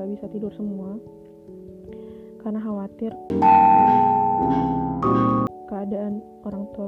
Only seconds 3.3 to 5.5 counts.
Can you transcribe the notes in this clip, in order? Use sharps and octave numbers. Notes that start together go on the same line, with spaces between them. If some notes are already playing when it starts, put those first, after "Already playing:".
Already playing: F#2 D#3 G3 A#3
G5 A5
B1 B2 G#3
C#2 C3 E3
A#2 G3 C4 D#4 F#4 C#6 D#6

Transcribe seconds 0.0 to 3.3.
nggak bisa tidur semua. Karena khawatir